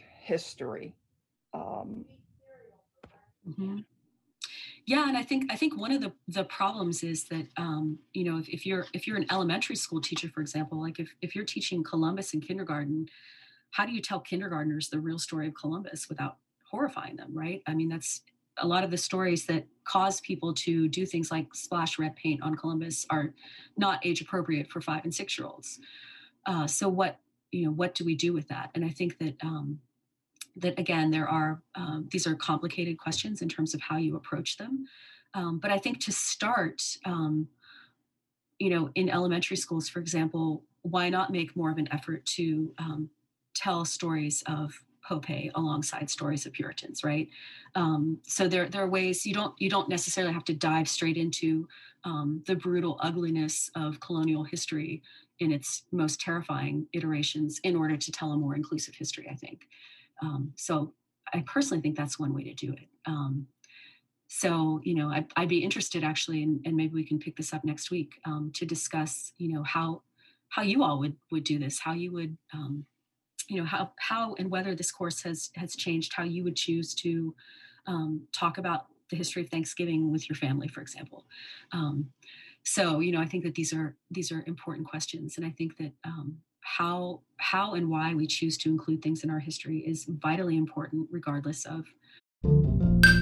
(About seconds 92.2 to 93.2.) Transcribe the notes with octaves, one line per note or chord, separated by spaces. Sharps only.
C#2 D3 F3
A#1 F#2 C3
D#1 A#1 F3
G6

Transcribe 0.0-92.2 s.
history? Um, mm-hmm. Yeah, and I think I think one of the the problems is that um, you know if, if you're if you're an elementary school teacher, for example, like if if you're teaching Columbus in kindergarten, how do you tell kindergartners the real story of Columbus without horrifying them? Right? I mean, that's a lot of the stories that cause people to do things like splash red paint on Columbus are not age appropriate for five and six year olds. Uh, so what you know what do we do with that? And I think that um, that again there are um, these are complicated questions in terms of how you approach them um, but i think to start um, you know in elementary schools for example why not make more of an effort to um, tell stories of Pope alongside stories of Puritans, right? Um, so there, there are ways you don't you don't necessarily have to dive straight into um, the brutal ugliness of colonial history in its most terrifying iterations in order to tell a more inclusive history. I think um, so I personally think that's one way to do it. Um, so, you know, I'd, I'd, be interested actually, and, and, maybe we can pick this up next week um, to discuss, you know, how how you all would would do this, how you would, um, you know, how how and whether this course has has changed how you would choose to um, talk about the history of Thanksgiving with your family, for example. Um, so, you know, I think that these are these are important questions, and I think that um, how how and why we choose to include things in our history is vitally important regardless of